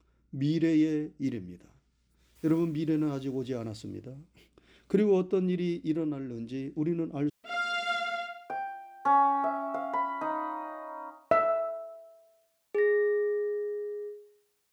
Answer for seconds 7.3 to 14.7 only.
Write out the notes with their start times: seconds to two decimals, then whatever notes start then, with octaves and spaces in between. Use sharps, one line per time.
7.49 F5
8.50 G5
9.05 C#4
9.44 E5
9.74 F5
9.93 B5
10.21 D#4
11.31 E5
12.75 G#4 A#6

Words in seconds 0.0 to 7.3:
미래의 일입니다. 여러분 미래는 아직 오지 않았습니다. 그리고 어떤 일이 일어날는지 우리는 알